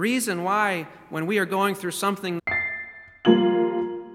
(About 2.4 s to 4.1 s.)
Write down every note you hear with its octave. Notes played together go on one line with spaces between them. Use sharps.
A6 C7
F3 G3 A#3 F4 G#6 F#7